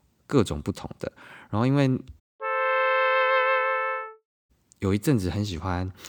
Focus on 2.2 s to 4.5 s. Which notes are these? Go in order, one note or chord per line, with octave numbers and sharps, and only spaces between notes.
A4 C5